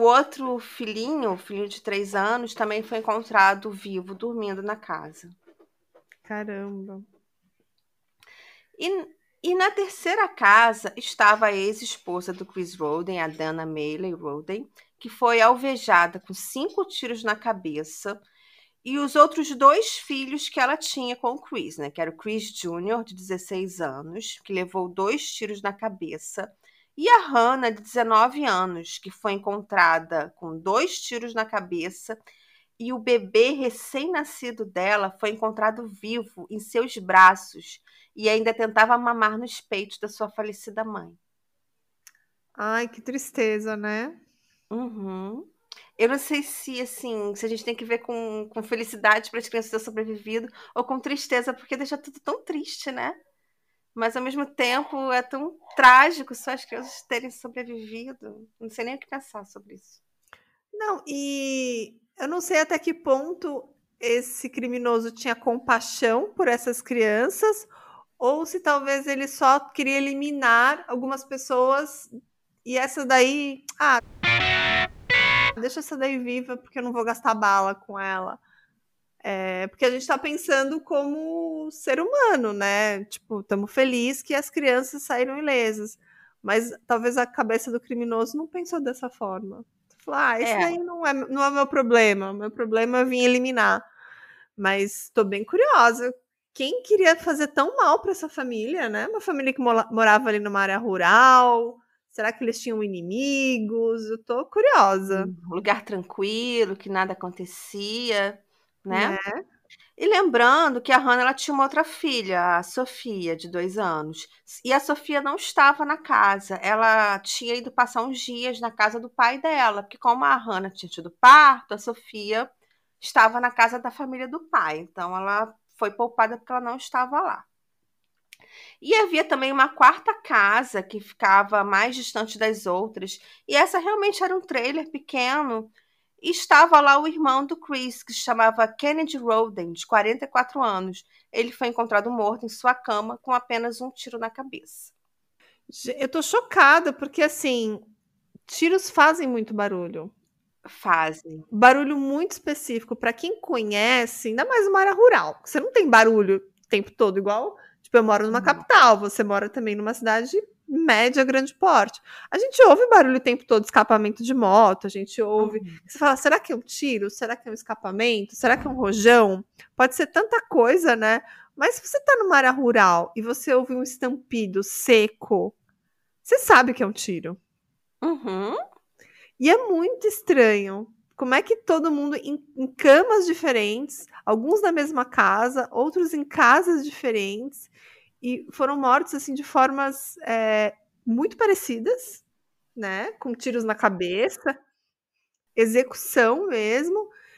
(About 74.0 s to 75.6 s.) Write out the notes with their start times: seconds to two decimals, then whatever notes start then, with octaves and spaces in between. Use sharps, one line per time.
74.24 F4 D5
74.40 F#4 E5
75.10 B4 C#5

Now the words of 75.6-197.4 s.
deixa essa daí viva porque eu não vou gastar bala com ela. É, porque a gente está pensando como ser humano, né? Tipo, estamos felizes que as crianças saíram ilesas. Mas talvez a cabeça do criminoso não pensou dessa forma. Falou, ah, isso é. aí não é, não é meu problema. O meu problema é vir eliminar. Mas estou bem curiosa. Quem queria fazer tão mal para essa família, né? Uma família que morava ali numa área rural. Será que eles tinham inimigos? Eu tô curiosa. Um lugar tranquilo, que nada acontecia, né? É. E lembrando que a Hannah ela tinha uma outra filha, a Sofia, de dois anos. E a Sofia não estava na casa. Ela tinha ido passar uns dias na casa do pai dela, porque como a Hannah tinha tido parto, a Sofia estava na casa da família do pai. Então ela foi poupada porque ela não estava lá. E havia também uma quarta casa que ficava mais distante das outras. E essa realmente era um trailer pequeno e estava lá o irmão do Chris, que se chamava Kennedy Roden, de 44 anos. Ele foi encontrado morto em sua cama com apenas um tiro na cabeça. Eu tô chocada, porque assim, tiros fazem muito barulho. Fazem. Barulho muito específico. Para quem conhece, ainda mais uma área rural. Você não tem barulho o tempo todo, igual. Tipo, eu moro numa capital, você mora também numa cidade média, grande porte. A gente ouve barulho o tempo todo, escapamento de moto, a gente ouve. Uhum. Você fala, será que é um tiro? Será que é um escapamento? Será que é um rojão? Pode ser tanta coisa, né? Mas se você tá numa área rural e você ouve um estampido seco, você sabe que é um tiro. Uhum. E é muito estranho. Como é que todo mundo em, em camas diferentes, alguns na mesma casa, outros em casas diferentes, e foram mortos assim de formas é, muito parecidas, né? Com tiros na cabeça, execução mesmo.